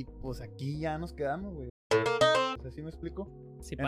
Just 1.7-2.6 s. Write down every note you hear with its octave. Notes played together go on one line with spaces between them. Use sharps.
A2
A#3
D#4
C4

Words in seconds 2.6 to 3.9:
O sea, ¿sí me explico? Sí pasa.